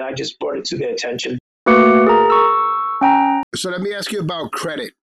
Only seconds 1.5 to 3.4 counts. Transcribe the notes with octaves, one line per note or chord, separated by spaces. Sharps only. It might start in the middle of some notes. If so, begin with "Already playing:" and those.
A3 A#3 F#4 B4 D6 C#7
G#4 A#4 A#5
C#6 E6
C#4 G5 A#5